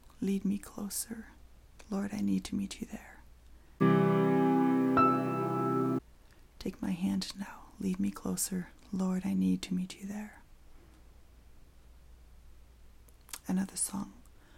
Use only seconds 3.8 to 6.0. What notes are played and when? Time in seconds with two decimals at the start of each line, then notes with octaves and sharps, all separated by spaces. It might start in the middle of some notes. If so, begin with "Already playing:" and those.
Already playing: C3 E3 G3 D6
4.97 E6